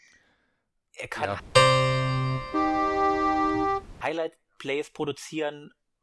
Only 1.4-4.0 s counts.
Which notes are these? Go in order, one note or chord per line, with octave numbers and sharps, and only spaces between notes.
C3 C5 D5 A#5
D#4 G4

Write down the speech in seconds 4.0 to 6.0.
Highlight-Plays produzieren